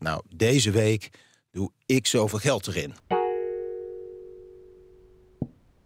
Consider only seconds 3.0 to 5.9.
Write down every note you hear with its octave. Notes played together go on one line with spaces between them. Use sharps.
F#4 G#4 A#4 F#5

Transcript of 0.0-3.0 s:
Nou, deze week doe ik zoveel geld erin.